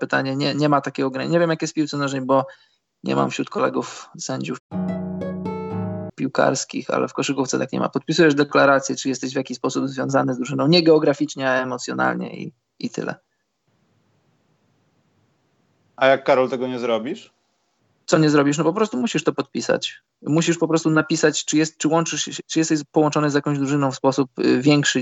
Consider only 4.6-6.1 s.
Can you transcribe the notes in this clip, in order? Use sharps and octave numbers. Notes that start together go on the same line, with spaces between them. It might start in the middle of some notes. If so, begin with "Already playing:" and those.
F#2 D#3 F#3
E5
C#5
A4
G#2 D#3 F#3 A3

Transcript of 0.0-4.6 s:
pytanie, nie, nie ma takiego ograniczenia. Nie wiem, jak jest w piłce nożnej, bo nie mam wśród kolegów sędziów